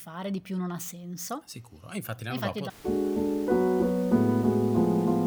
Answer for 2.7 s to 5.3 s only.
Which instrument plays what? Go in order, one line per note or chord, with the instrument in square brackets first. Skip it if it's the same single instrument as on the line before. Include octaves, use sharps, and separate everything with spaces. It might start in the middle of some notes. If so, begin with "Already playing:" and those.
[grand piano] G#3 D4 F#4 A4
G#3 D4 F#4 A4
F#3 B3 F#4 B4
F#3 B3 F#4 B4
A2 G#3 B3 F#4
A2 G#3 B3 F#4
A2 F3 G#3 B3 F4
A2 F3 G#3 B3 F4